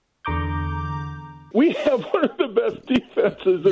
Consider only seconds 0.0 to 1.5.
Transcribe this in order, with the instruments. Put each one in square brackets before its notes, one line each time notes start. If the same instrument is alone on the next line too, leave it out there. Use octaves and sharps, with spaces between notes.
[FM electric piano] E2 D3 A#5 D6 G6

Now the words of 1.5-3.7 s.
we have one of the best defenses in